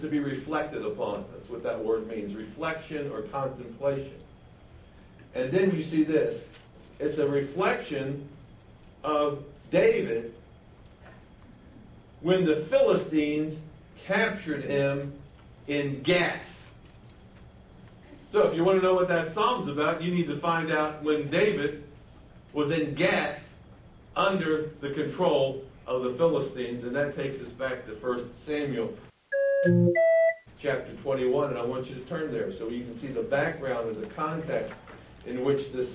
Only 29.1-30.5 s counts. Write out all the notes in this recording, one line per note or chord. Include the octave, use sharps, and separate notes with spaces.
C#5
A#2 F3
E5